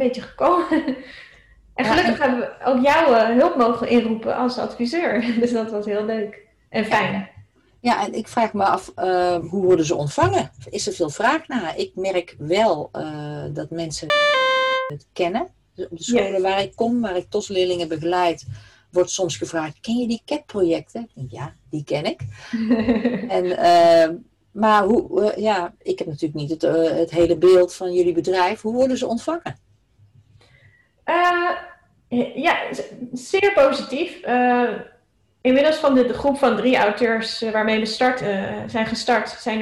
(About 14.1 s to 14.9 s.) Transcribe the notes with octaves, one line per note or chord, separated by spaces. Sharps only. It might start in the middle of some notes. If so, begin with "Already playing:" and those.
Already playing: D5
C5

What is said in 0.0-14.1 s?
beetje gekomen. En gelukkig hebben we ook jouw uh, hulp mogen inroepen als adviseur. Dus dat was heel leuk en fijn. Ja, en ik vraag me af, uh, hoe worden ze ontvangen? Is er veel vraag naar? Ik merk wel uh, dat mensen